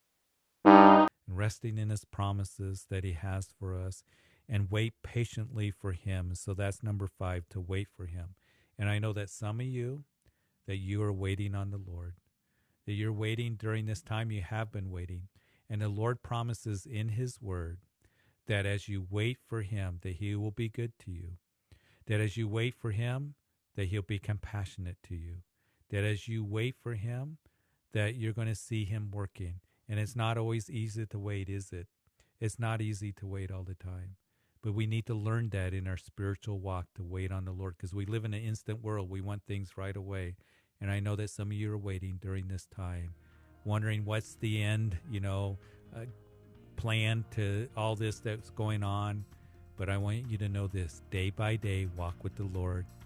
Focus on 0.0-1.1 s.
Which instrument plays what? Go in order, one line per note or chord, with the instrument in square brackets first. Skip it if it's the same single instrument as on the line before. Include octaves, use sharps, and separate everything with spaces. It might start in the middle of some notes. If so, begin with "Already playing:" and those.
[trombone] G2 [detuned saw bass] D#4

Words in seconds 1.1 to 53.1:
and resting in His promises that He has for us and wait patiently for Him. So that's number five, to wait for Him. And I know that some of you, that you are waiting on the Lord, that you're waiting during this time, you have been waiting. And the Lord promises in His Word that as you wait for Him, that He will be good to you. That as you wait for Him, that He'll be compassionate to you. That as you wait for Him, that you're going to see Him working. And it's not always easy to wait, is it? It's not easy to wait all the time. But we need to learn that in our spiritual walk to wait on the Lord because we live in an instant world. We want things right away. And I know that some of you are waiting during this time, wondering what's the end, you know, uh, plan to all this that's going on. But I want you to know this day by day, walk with the Lord,